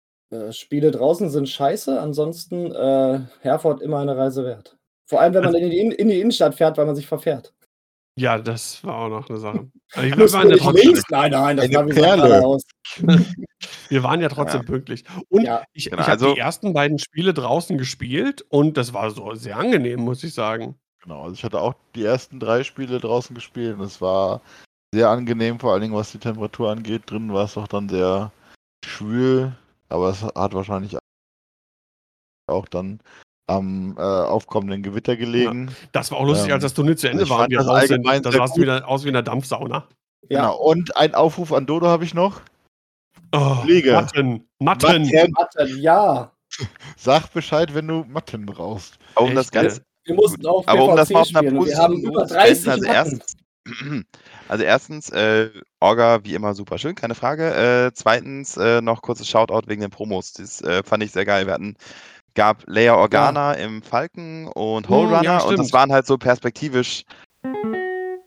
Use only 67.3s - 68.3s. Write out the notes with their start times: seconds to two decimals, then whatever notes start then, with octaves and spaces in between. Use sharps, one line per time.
67.44 C4
67.54 G#4
67.64 A3
67.73 F#4